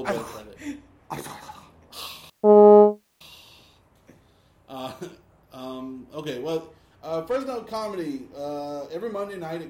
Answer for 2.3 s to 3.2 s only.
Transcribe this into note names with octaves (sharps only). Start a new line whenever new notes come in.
G#3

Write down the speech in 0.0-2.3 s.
bit of credit.